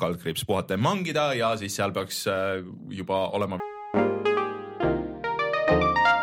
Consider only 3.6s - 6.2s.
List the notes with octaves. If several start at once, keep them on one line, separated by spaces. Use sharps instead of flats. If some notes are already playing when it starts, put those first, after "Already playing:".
Already playing: G#4
G#2 G3 A#3 F4
G#4
G4
C2 C3 D#3 A#3 F4
A#4
D5
D#5
D#2 D3 F3 C4 D#4 D#5
D6
A#5
F5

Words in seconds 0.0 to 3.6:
kaldkriips puhata ja mangida ja siis seal peaks äh, juba olema